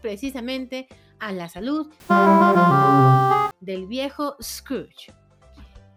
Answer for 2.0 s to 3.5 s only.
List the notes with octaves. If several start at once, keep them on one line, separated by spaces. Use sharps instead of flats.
G3 F4
E4
G3 F4
F3 F4
C#3 G4
C3
G#4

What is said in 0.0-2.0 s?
precisamente a la salud